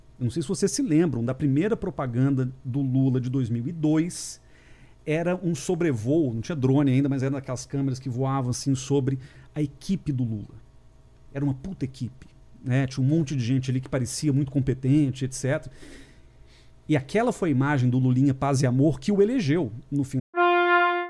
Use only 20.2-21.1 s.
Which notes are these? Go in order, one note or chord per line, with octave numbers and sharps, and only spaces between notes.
F4